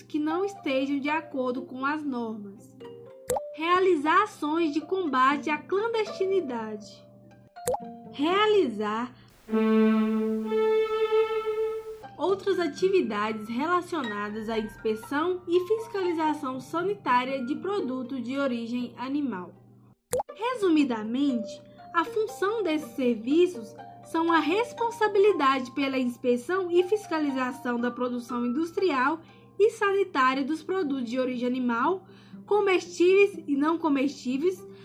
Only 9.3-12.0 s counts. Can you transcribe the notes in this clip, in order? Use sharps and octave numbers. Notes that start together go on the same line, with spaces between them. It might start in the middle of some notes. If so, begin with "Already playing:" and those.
A3
A4